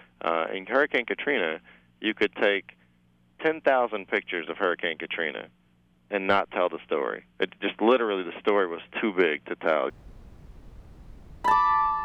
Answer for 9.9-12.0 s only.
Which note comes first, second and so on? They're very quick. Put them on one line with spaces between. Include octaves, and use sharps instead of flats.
B5 A5 D6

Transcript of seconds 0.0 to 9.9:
uh, in Hurricane Katrina, you could take 10,000 pictures of Hurricane Katrina and not tell the story. It just literally the story was too big to tell.